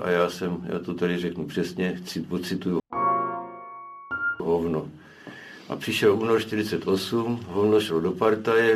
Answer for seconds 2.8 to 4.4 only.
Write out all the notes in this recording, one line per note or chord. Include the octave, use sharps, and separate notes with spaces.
C3 F#3 A#3 F4 C#6
F6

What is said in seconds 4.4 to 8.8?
hovno. A přišel únor 48, hovno šlo do partaje,